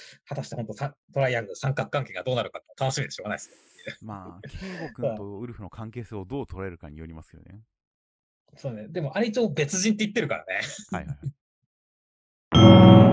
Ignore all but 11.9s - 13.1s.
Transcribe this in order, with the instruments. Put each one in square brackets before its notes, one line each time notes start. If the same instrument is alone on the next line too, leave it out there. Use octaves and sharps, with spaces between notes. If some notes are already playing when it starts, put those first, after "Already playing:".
[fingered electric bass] G#2 B2 E3 [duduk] F#3 [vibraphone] E4